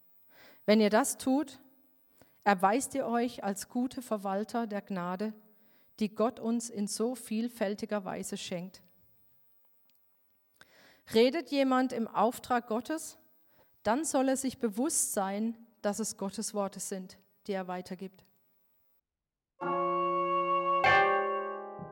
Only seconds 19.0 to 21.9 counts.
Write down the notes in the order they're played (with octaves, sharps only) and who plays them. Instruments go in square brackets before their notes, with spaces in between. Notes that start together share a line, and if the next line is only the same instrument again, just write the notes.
[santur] F3 C#4 [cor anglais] C#5
[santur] G#3 G4 [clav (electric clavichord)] C5 D5 [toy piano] G5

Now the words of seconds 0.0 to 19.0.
Wenn ihr das tut, erweist ihr euch als gute Verwalter der Gnade, die Gott uns in so vielfältiger Weise schenkt. Redet jemand im Auftrag Gottes, dann soll er sich bewusst sein, dass es Gottes Worte sind, die er weitergibt.